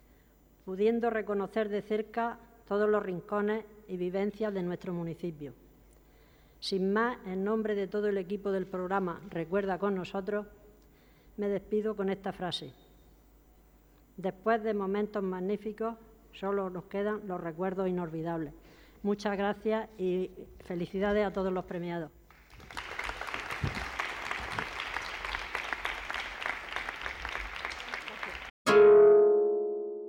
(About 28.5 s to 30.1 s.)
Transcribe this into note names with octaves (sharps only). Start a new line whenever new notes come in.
G#3 A3 E4 F4 C#5 D#5